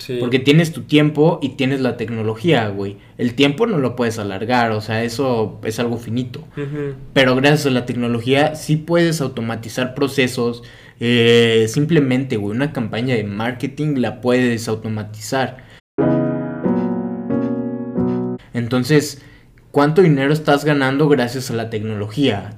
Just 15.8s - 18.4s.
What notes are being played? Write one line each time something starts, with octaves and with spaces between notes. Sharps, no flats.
C#3 E3 B3 D#4
A#2 F#3 B3
B2 A#3 C#4
B2 F#3 B3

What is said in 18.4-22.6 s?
Entonces, ¿cuánto dinero estás ganando gracias a la tecnología?